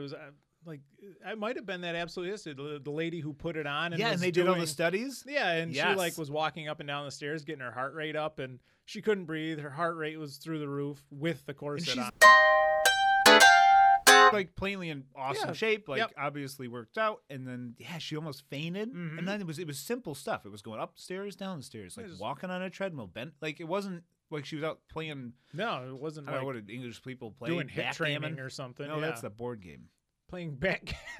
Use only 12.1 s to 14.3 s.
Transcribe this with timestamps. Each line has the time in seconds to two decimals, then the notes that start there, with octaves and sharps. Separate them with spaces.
12.22 D#5 G5 C6
12.85 G5
13.26 A3 D4 G#4 B4
13.40 F5 G5 A5
14.07 C4 G#4 F#5 A5